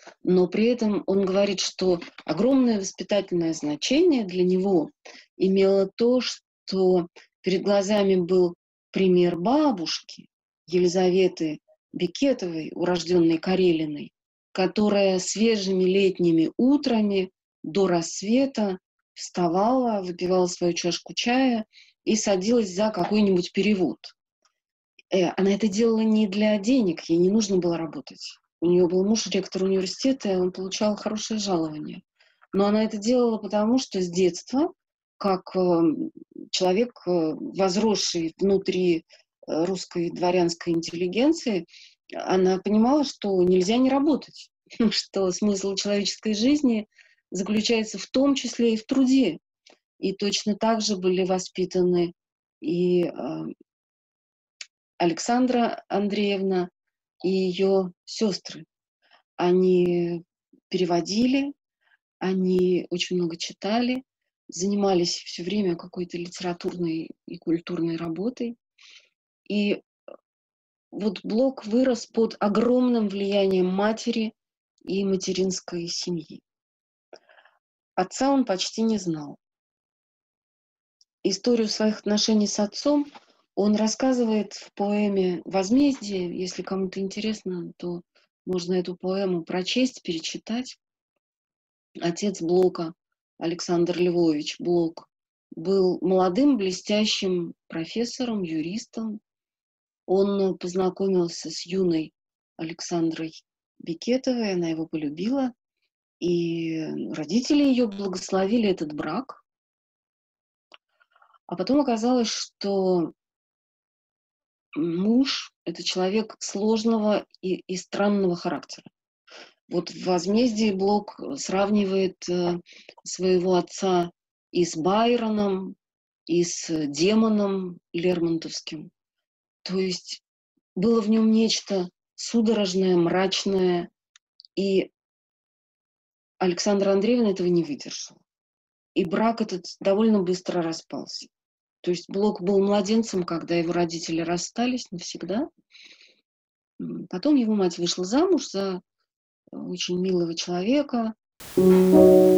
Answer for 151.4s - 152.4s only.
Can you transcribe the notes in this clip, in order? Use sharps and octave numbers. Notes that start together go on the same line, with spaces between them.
F#3
D#4 F#4 C#5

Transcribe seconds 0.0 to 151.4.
но при этом он говорит, что огромное воспитательное значение для него имело то, что перед глазами был пример бабушки Елизаветы Бекетовой, урожденной Карелиной, которая свежими летними утрами до рассвета вставала, выпивала свою чашку чая и садилась за какой-нибудь перевод. Э, она это делала не для денег, ей не нужно было работать. У нее был муж ректор университета, и он получал хорошее жалование. Но она это делала потому, что с детства, как э, человек, э, возросший внутри русской дворянской интеллигенции, она понимала, что нельзя не работать, что смысл человеческой жизни заключается в том числе и в труде. И точно так же были воспитаны и Александра Андреевна, и ее сестры. Они переводили, они очень много читали, занимались все время какой-то литературной и культурной работой. И вот Блок вырос под огромным влиянием матери и материнской семьи. Отца он почти не знал. Историю своих отношений с отцом он рассказывает в поэме «Возмездие». Если кому-то интересно, то можно эту поэму прочесть, перечитать. Отец Блока, Александр Львович Блок, был молодым, блестящим профессором, юристом. Он познакомился с юной Александрой Бекетовой, она его полюбила, и родители ее благословили этот брак. А потом оказалось, что муж– это человек сложного и, и странного характера. Вот в «Возмездии» Блок сравнивает э, своего отца и с Байроном, и с демоном Лермонтовским. То есть было в нем нечто судорожное, мрачное, и Александра Андреевна этого не выдержала. И брак этот довольно быстро распался. То есть Блок был младенцем, когда его родители расстались навсегда. Потом его мать вышла замуж за очень милого человека,